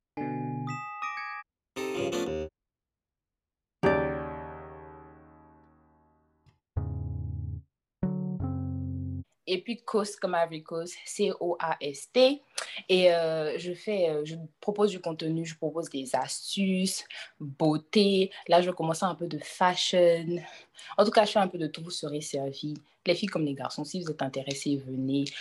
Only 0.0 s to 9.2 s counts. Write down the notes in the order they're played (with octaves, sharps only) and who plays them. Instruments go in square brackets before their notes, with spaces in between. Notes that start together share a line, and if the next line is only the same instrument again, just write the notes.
[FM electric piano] B2 D3 [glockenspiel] G#5
[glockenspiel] D#6 B6 E7
[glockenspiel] D6 A#6 D7 [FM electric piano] D#6
[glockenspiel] G#6 [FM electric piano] C#7
[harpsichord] C3 D#4 A4
G2 C#3 F3
F3 A3 B3 C#4 D4
D#2
[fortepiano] D#2 C#3 F#3 [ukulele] G4 D5
[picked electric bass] E2 G#2 C#3
D3 F#3
F#2 C#3 C4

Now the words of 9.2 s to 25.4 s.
et puis Coast comme Ivory Coast, C-O-A-S-T. Et euh, je fais, euh, je propose du contenu, je propose des astuces, beauté. Là, je vais commencer un peu de fashion. En tout cas, je fais un peu de tout, vous serez servis. Les filles comme les garçons, si vous êtes intéressés, venez.